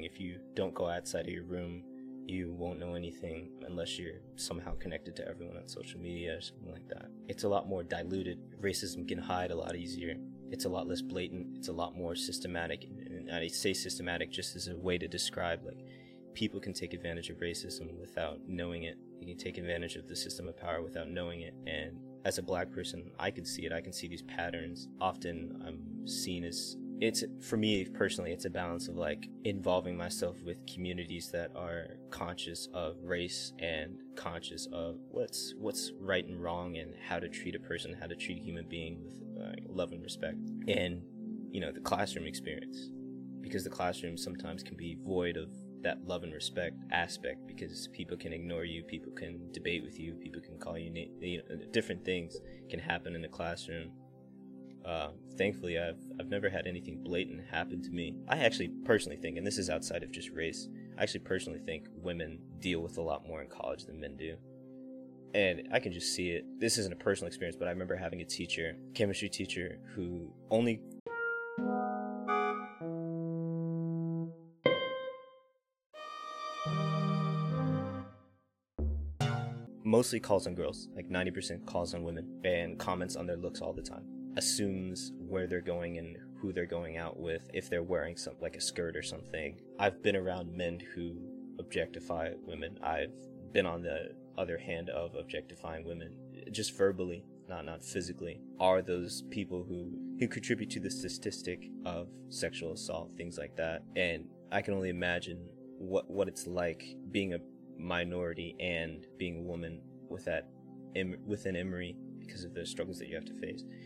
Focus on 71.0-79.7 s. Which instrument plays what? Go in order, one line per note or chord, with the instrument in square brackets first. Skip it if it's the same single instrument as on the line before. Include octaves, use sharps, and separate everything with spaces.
[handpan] A#4
G#3 B3
[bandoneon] G#4 F#5 D6
[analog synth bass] E3
[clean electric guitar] C5
[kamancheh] D#5 D6
[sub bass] D#3 [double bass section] G3
[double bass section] G2 C4
[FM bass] D2
[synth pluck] A#2 F5 F#5 [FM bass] C#3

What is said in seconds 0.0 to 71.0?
If you don't go outside of your room you won't know anything unless you're somehow connected to everyone on social media or something like that. It's a lot more diluted. Racism can hide a lot easier it's a lot less blatant it's a lot more systematic and i say systematic just as a way to describe like people can take advantage of racism without knowing it. You can take advantage of the system of power without knowing it. And as a black person i can see it. I can see these patterns. Often i'm seen as it's for me personally it's a balance of like involving myself with communities that are conscious of race and conscious of what's what's right and wrong and how to treat a person how to treat a human being with uh, love and respect. And you know the classroom experience. Because the classroom sometimes can be void of that love and respect aspect because people can ignore you people can debate with you people can call you, na- you know, different things can happen in the classroom uh, thankfully, I've I've never had anything blatant happen to me. I actually personally think, and this is outside of just race, I actually personally think women deal with a lot more in college than men do. And I can just see it. This isn't a personal experience, but I remember having a teacher, chemistry teacher, who only